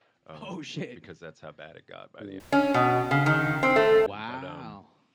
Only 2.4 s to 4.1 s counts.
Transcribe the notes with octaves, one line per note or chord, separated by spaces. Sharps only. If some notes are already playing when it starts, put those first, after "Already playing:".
C#4
B2
C#3
D#3
C4
A3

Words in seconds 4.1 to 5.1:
But, Wow. um,